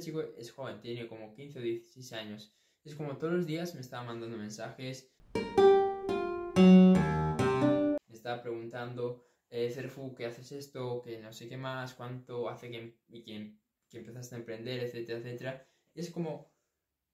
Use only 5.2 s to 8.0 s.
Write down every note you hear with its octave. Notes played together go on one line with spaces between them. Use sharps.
A#4
G4
F4
F#3
D#2
C3
D4